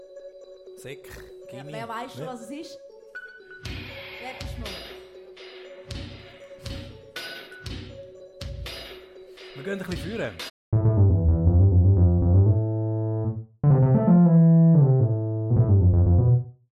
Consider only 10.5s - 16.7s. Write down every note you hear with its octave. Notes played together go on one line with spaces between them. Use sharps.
A2
A2
G2
E2
E2
F2
G2
F2
G2
F2
F2
G2
A2
D3
C3
C3
A3
F3
E3
D3
C3
A2
B2
A2
G2
F2
F2
F2
B2